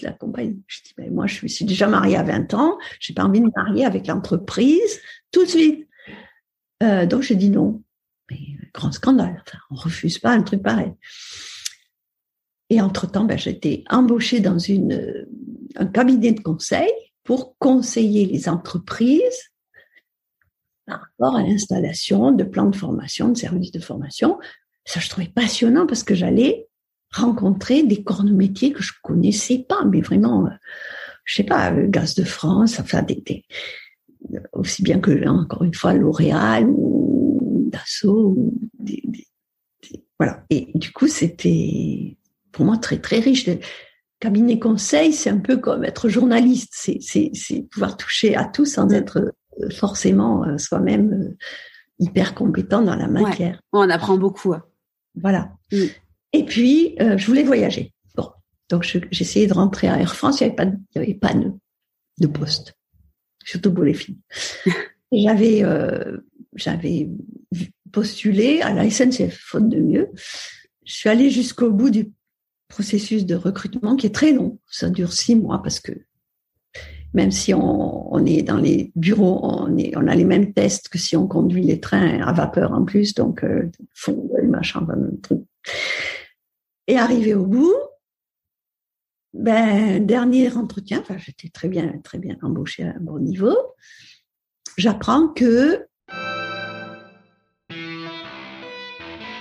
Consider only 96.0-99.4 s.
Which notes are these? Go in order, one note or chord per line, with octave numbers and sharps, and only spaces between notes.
A2 F3 G3 G5 E6
E3
E4
C2
B4
E2
A3 B4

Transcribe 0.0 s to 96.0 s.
la compagnie. Je dis, ben, moi, je suis déjà mariée à 20 ans. J'ai pas envie de me marier avec l'entreprise tout de suite. Euh, donc, j'ai dit non. Mais grand scandale. On refuse pas un truc pareil. Et entre-temps, ben, j'ai été embauchée dans un cabinet de conseil pour conseiller les entreprises par rapport à l'installation de plans de formation, de services de formation. Ça, je trouvais passionnant parce que j'allais rencontrer des corps de métier que je connaissais pas, mais vraiment, euh, je sais pas, le Gaz de France, enfin, des, des, aussi bien que, encore une fois, L'Oréal ou Dassault, voilà. Et du coup, c'était pour moi très très riche. Le cabinet conseil, c'est un peu comme être journaliste. C'est pouvoir toucher à tout sans être euh, forcément euh, soi-même euh, hyper compétent dans la matière. On apprend beaucoup. Hein. Voilà. Mm. Et puis, je voulais voyager. Bon, donc j'essayais de rentrer à Air France. Il n'y avait pas, de, il y avait pas de, de poste, surtout pour les filles. j'avais, j'avais postulé à la SNCF, faute de mieux. Je suis allée jusqu'au bout du processus de recrutement qui est très long. Ça dure six mois parce que même si on, est dans les bureaux, on, a les mêmes tests que si on conduit les trains à vapeur en plus, donc euh, fond, machin, truc. Et arrivé au bout, ben dernier entretien, enfin j'étais très bien, très bien embauchée à un bon niveau. J'apprends que